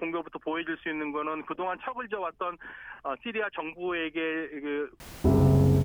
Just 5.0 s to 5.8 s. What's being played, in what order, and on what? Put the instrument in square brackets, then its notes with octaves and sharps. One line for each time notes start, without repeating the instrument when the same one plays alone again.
[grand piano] F#1 C2 C3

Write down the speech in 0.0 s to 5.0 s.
공격부터 보호해줄 수 있는 거는 그동안 척을 지어왔던 어, 시리아 정부에게 그